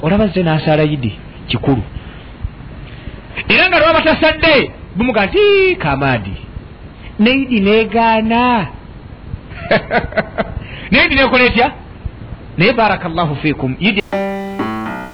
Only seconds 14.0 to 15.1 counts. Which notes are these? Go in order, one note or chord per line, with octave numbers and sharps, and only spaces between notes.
G3
A2
B1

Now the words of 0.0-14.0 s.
olaba ze nasaala yidi kikulu. Era nga lwaba tasadde bumuga nti kamadi neidi negaana. Neidi nekola etya? Naye baraka llahu fikum yidi